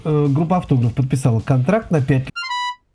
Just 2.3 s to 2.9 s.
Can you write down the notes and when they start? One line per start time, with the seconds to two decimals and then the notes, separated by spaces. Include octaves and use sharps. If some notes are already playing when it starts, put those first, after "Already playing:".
2.36 F6
2.43 C6
2.50 B5